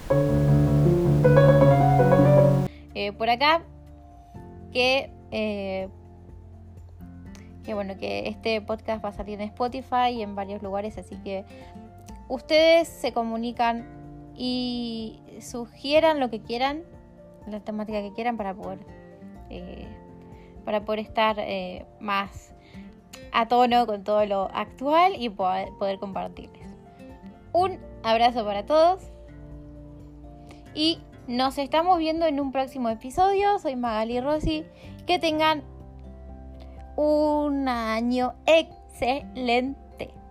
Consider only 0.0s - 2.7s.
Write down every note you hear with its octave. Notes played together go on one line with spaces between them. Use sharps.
D3 C#5
D2
D2
D2
F3
D2
D2 B4
C#5
D2
C#5
C#3 C#5
F5
C#3 F#5
F5
F#3 B4
C#5
C#3
D5
F#3 C#5